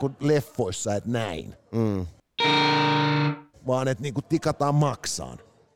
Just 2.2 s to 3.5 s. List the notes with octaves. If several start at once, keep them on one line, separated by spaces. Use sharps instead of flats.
D3 A#4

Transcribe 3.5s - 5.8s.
vaan että niin kuin tikataan maksaan.